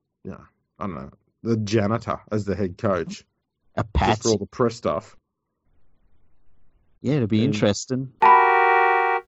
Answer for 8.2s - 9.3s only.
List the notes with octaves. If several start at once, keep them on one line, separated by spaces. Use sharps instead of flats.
F#4 G4 A#4 A5 B5